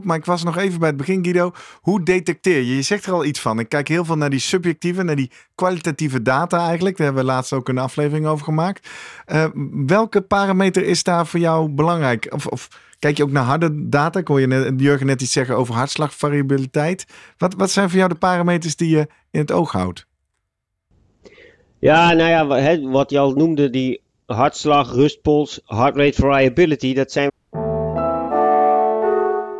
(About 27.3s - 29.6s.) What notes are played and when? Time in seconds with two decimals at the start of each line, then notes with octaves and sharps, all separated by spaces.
27.54 D#2 A3
27.94 E3 A#3 C4 E5 E6
28.31 A3 D4 F4 A4 D5 F#5
29.02 F#4 G#4 A5